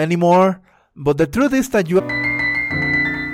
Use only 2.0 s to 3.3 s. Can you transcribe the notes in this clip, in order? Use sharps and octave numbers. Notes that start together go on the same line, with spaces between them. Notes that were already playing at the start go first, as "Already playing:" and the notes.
Already playing: B2 B3 D4
B6
C7
B6
C7
F2 D3 F3 B6
B6
B6
A6
B6